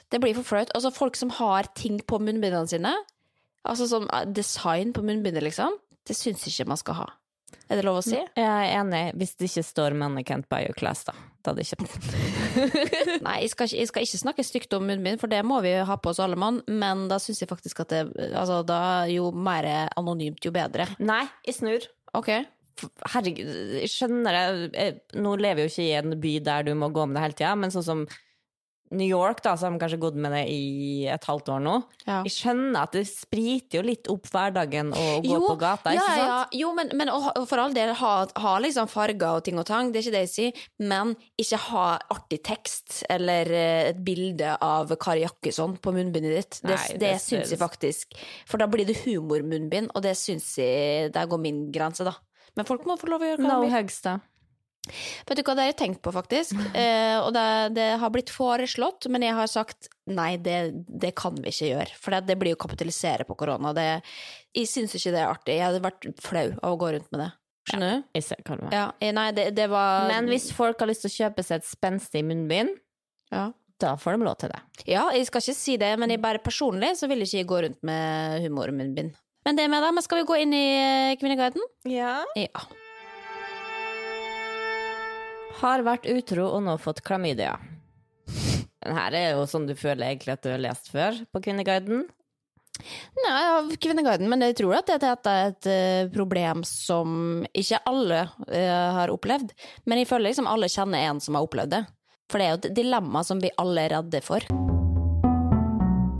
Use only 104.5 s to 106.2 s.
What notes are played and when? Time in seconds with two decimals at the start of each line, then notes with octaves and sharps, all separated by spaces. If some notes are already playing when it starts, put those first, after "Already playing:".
Already playing: F#2 C4
104.68 E2
104.96 E2
105.23 E2 B3
105.52 B2 A3
105.80 C2 F#3